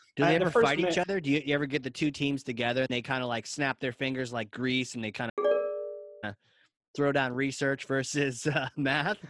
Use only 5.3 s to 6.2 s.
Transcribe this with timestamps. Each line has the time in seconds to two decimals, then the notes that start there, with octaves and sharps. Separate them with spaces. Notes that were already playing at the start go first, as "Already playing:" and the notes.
5.38 G#4
5.44 D5
5.51 A#4